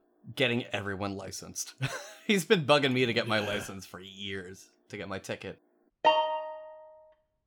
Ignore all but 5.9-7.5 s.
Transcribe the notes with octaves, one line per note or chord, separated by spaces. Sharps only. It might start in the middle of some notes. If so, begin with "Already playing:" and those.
D#5 A#5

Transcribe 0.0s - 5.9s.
getting everyone licensed. he's been bugging me to get my Yeah. license for years to get my ticket.